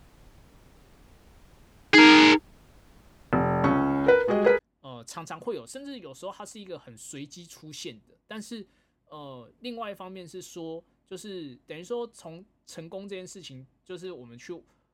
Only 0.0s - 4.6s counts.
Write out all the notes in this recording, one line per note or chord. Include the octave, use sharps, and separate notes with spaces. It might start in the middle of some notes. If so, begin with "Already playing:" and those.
D#4 G#4 A#4
F1
C#2 C#4 C#6
A#4 B4
G3 G#3 F#4 G#4 D#5
G#4 A#4 B4 B6